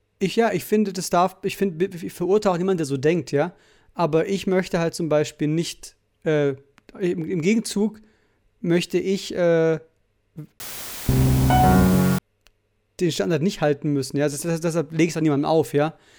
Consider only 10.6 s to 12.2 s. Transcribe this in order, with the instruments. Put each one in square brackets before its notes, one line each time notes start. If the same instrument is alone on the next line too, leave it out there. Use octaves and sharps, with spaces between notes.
[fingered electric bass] D1 C2 C3
[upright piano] F#5
F#2
[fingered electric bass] C#3